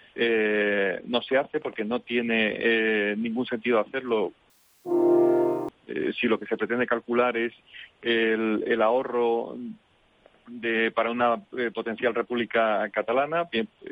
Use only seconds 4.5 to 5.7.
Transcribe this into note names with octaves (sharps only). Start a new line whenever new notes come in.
C3 D#3 F4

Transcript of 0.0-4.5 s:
eh, no se hace porque no tiene eh, ningún sentido hacerlo